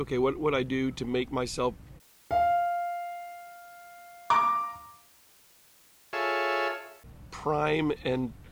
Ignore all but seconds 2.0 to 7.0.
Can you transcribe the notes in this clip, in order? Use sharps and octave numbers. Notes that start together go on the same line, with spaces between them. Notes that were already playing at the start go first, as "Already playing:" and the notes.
F5
A#5 D6
F4 G#4 A4 C#5 E5